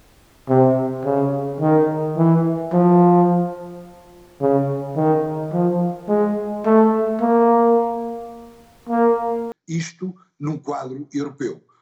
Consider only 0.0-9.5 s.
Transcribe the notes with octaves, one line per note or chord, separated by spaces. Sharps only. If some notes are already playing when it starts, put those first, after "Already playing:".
C3
C#3
D#3
E3
F3
C#3
D#3
F3
G#3
A3
A#3
A#3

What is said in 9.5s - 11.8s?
isto num quadro europeu.